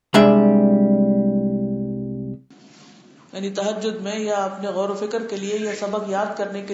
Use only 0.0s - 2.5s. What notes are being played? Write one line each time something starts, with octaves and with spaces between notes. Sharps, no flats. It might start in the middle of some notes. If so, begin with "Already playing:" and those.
C2 G3 G#3 D4 E5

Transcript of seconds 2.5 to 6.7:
یعنی تحجد میں یا اپنے غور و فکر کے لیے یا سبق یاد کرنے کے